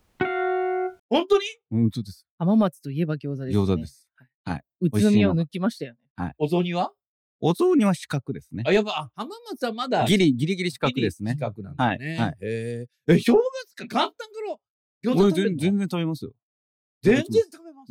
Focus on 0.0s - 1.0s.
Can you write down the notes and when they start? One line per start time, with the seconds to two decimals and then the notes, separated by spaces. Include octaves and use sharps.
0.21 F#4 F5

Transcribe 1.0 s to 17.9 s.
本当に？うん、そうです。浜松といえば餃子ですね。餃子です。はい。宇都宮を抜きましたよね。お雑煮は？お雑煮は四角ですね。あ、やっぱ、あ浜松はまだ。ギリ、ギリギリ四角ですね四。角なんだね。はいはいえーえ、正月か簡単から餃子俺食べる全然食べますよ。全然食べます？